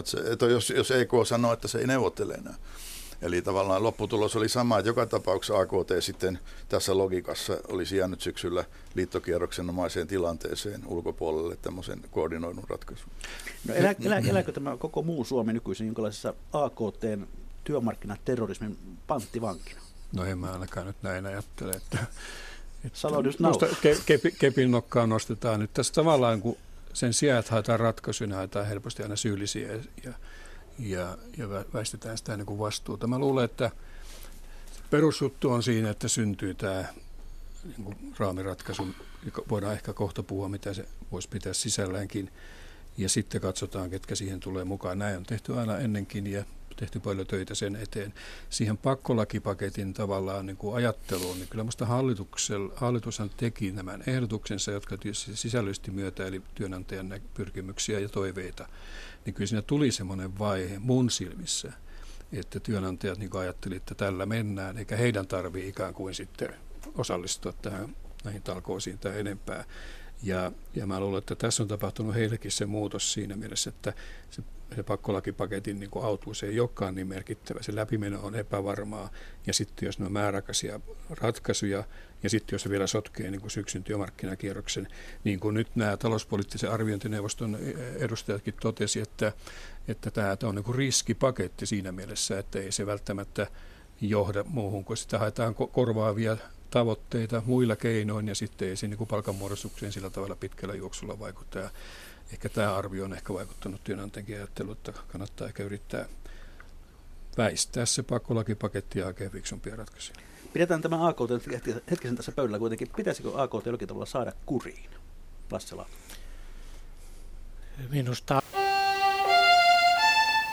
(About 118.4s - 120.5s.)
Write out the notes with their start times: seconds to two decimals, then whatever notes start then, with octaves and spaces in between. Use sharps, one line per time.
118.54 G4
119.26 F5
119.99 A5